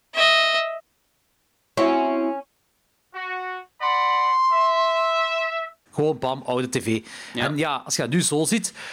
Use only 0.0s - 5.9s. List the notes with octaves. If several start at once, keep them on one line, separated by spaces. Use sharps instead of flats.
D#5 E5
C4 C#4 E4 F#4
F#4
D5 F#5 B5 C6
E5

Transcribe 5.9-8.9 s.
Gewoon bam, oude tv. Ja. En ja, als je dat nu zo ziet,